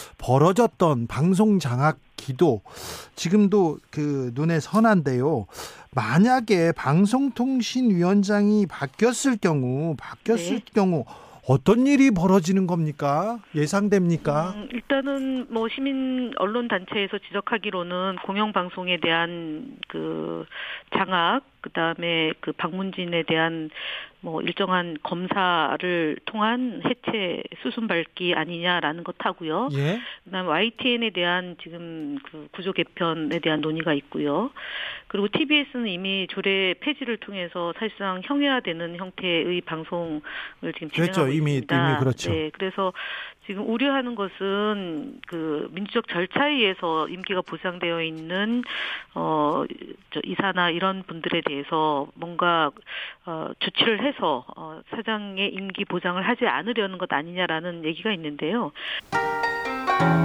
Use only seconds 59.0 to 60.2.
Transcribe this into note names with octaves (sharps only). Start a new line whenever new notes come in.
G4 A#4
A#5
C4
F#4 G5
E2 C#4